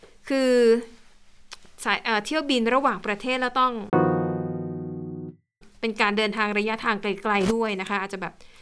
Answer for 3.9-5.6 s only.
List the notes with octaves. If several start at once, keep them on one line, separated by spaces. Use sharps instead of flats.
G2 D#3 F3 B3 D#4 F#4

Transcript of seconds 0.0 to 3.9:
คือสายเเที่ยวบินระหว่างประเทศแล้วต้อง